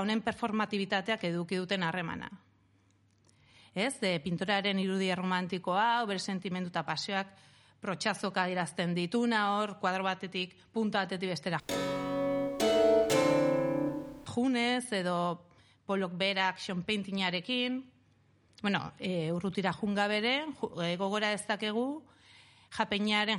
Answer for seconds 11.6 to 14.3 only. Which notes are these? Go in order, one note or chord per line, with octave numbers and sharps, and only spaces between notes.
C#3 F#3 B3
D#2 D#3 A3 D4 F#5
D3 E3 F#3 C4 D4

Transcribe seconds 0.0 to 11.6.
honen performatibitateak eduki duten harremana. Ez, de pintoraren irudi romantikoa, bere sentimendu eta pasioak protxazoka dirazten dituna hor, kuadro batetik, punta batetik bestera